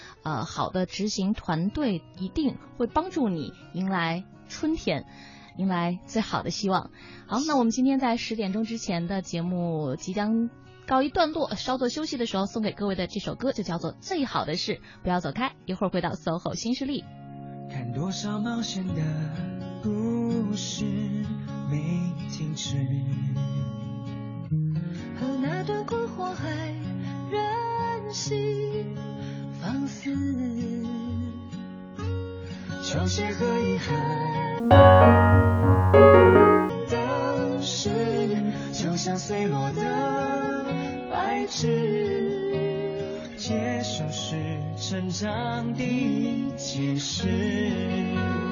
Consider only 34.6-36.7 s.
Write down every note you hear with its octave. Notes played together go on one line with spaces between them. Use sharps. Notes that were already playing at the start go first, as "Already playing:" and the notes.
Already playing: A#3
F#2 C#5 F#5
A#3 A#4 D#5
F#2
F#2
A#3 G#4 C#5
F#4 A#4
F#3 A#4
D#4 G#4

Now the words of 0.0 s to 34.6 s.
呃好的执行团队，一定会帮助你迎来春天。迎来最好的希望。好，那我们今天在十点钟之前的节目即将告一段落，稍作休息的时候送给各位的这首歌就叫做《最好的事》，不要走开，一会儿回到 SOHO 新势力。看多少冒险的故事没停止，和那段过火海任性放肆，球鞋和遗憾